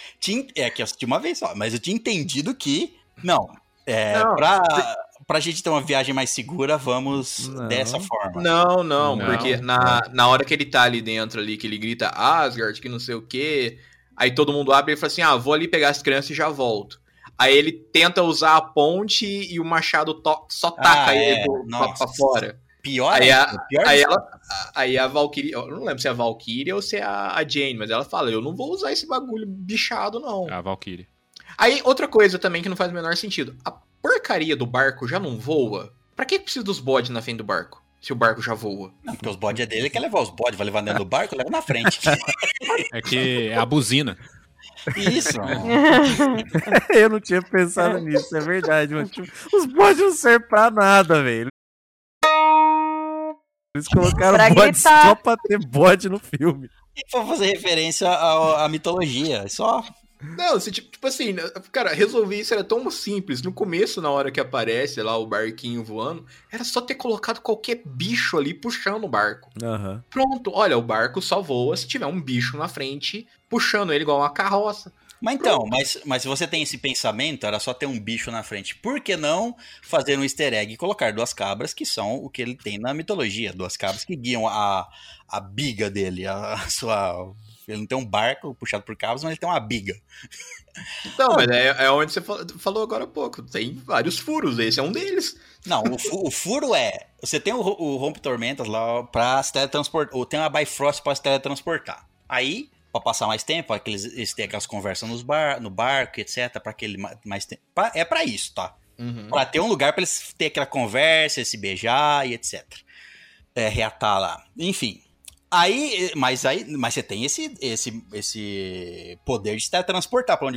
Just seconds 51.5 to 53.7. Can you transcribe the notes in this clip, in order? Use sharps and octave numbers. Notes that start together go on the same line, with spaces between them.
D#4